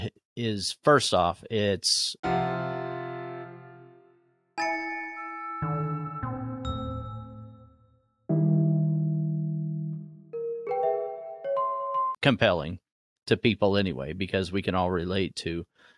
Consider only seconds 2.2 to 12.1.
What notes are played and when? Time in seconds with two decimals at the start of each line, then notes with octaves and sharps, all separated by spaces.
2.23 C3 F3 F4 F#5
4.58 E4 G#5 A6 C#7
5.16 E6
5.62 D3 D#3
6.23 A#2 C4 C5
6.65 D#1 A2 E6
8.29 D#3 G3 E4
10.33 A#4
10.67 G#4 B4 G5
10.83 E5
11.44 C#5
11.57 C6
11.94 C6